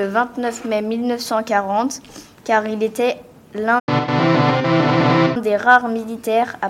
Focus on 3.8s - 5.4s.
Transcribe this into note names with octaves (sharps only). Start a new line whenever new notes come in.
B2 D3
B2 D3
C3 E3
B2 D3
C3
C3 E3
B2 D3
C3 E3
B2 D3
C3 E3